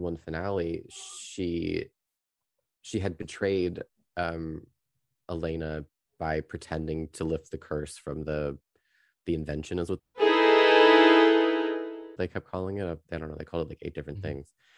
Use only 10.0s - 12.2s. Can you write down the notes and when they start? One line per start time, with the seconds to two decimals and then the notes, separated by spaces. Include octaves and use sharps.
10.19 D#4 E4 G#4 A4 B4